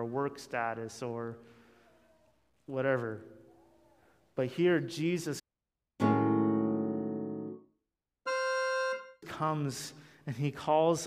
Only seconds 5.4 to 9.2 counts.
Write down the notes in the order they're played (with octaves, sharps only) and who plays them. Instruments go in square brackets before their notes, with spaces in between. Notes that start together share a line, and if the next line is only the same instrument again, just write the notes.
[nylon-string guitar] A2 D#3 F#3 G#3 A3 C#4
[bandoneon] C5 F6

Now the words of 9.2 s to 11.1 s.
comes and he calls